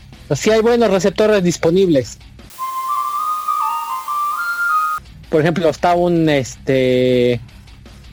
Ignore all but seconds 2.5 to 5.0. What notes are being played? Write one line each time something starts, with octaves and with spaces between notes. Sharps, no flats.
C6
C6
D6
C6
D6
D#6
D6
A5
A#5
C6
D6
D#6
F6
D#6